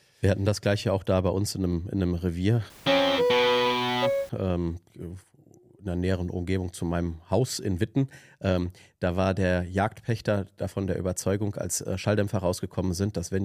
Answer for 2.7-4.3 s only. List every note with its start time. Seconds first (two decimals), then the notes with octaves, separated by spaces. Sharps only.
2.87 F3 C4 C#4
3.18 B4
3.30 B2
4.02 C#5